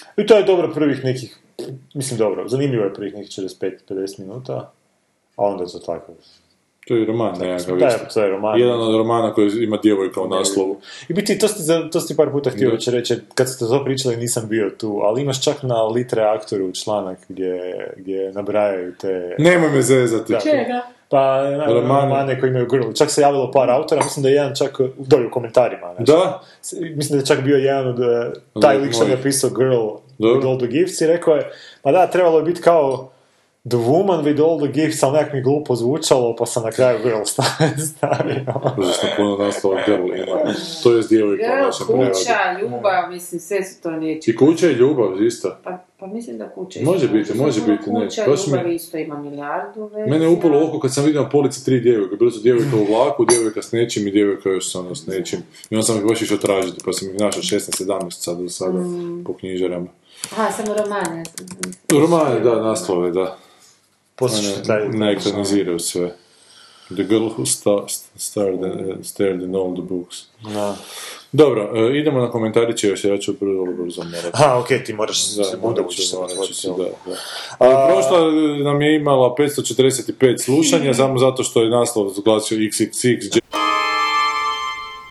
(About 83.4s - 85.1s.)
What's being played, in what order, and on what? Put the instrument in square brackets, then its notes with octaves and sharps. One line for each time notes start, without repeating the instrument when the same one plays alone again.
[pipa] D#4 G#4 [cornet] A4 [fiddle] C6 [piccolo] D6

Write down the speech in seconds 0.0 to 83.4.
I to je dobro prvih nekih, mislim dobro, zanimljivo je prvih nekih 45-50 minuta, a onda za tako. To je roman nekakav Da, to je roman. Jedan od romana koji ima djevojka u naslovu. I biti, to ste, to ste par puta htio već reći, kad ste to pričali nisam bio tu, ali imaš čak na Litre aktoru članak gdje, gdje nabrajaju te... Nemoj me zezati. Da. Čega? Pa, na, Romane. romane koji imaju girl. Čak se javilo par autora, mislim da je jedan čak dolje u komentarima. znači. Da? Mislim da je čak bio jedan od, eh, taj lik što je napisao Girl Dobro. with all the gifts i rekao je, pa da, trebalo je biti kao The woman with all the gifts, ali nekak mi glupo zvučalo, pa sam na kraju Girl stavio. Užasno puno naslova girl ima. To je djevojka u Girl, našem prevodu. kuća, ljubav, mislim, sve su to riječi. I kuća i ljubav, isto. Pa, pa mislim da kuća Može isto. biti, može biti, ne, Kuća, mi- ljubav isto ima milijardu verzija. Mene je upalo oko kad sam vidio na polici tri djevojke. Bile su djevojka u vlaku, djevojka s nečim i djevojka još ono s nečim. I onda sam ih baš išao tražiti, pa sam ih našao 16-17 sad do sada po knjižarama. Aha, samo romane. Romane, da, naslove, da. Poslušajte taj... Ne, ekraniziraju sve. The girl who sta- starred, in- stared in all the books. Da. Dobro, e, idemo na komentariće još, ja ću prvo brzo morati. Aha, okej, ti moraš Da, sekundu morat ući se otvoriti, se, da, da. A, prošla e, nam je imala 545 slušanja, samo zato što je naslov zglasio XXX,